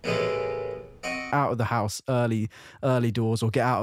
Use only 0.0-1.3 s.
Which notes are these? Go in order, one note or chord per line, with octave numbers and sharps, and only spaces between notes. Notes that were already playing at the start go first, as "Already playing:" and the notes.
D#2 A2 C#3 E3 G#3 A3
C4 F#4 D#5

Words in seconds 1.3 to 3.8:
out of the house early, early doors, or get out